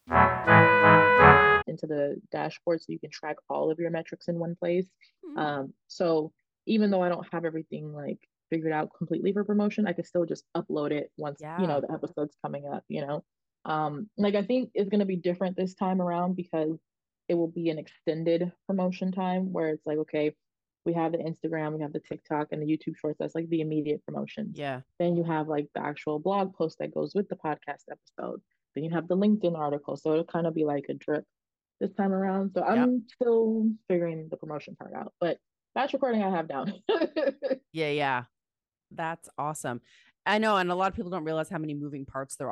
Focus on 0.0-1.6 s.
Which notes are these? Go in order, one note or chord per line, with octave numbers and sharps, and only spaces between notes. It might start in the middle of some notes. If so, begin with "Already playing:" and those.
E2 B2 F#3 A3
A2 E3 G#3 B4
G#2 E3 G#3
E2 D3 F#3 A3 G#4